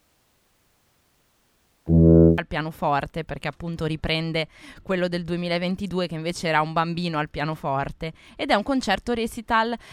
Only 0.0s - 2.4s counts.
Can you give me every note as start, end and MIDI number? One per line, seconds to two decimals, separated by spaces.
1.89 2.31 40